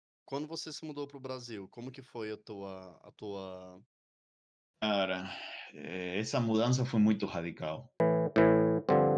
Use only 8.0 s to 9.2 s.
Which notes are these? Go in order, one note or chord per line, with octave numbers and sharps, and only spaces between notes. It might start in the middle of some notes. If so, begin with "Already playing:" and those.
Already playing: A2 E3
A2 E3
G2 D3 F3 C4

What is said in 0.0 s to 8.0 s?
Quando você se mudou para o Brasil, como que foi a tua, a tua Cara, eh, essa mudança foi muito radical.